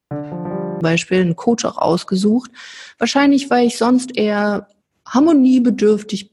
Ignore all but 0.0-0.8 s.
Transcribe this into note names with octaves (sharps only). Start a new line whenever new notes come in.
D3
F3
F3
G3